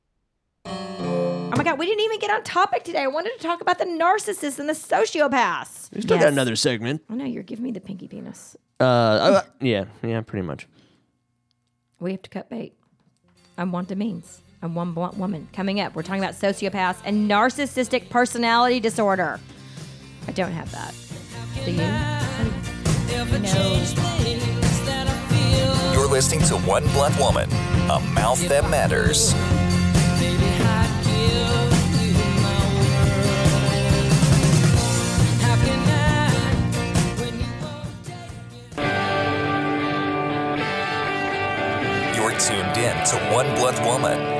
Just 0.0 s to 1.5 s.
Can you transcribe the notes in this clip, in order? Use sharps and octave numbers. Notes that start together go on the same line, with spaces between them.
G2 F#3
F2 D3 A4 C5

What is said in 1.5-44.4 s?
Oh my god, we didn't even get on topic today. I wanted to talk about the narcissists and the sociopaths. We still got another segment. I know you're giving me the pinky penis. Uh, uh, yeah, yeah, pretty much. We have to cut bait. I'm Wanda Means. I'm one blunt woman. Coming up, we're talking about sociopaths and narcissistic personality disorder. I don't have that. Do you? You're listening to One Blunt Woman, a mouth that matters. Tuned in to One Blunt Woman.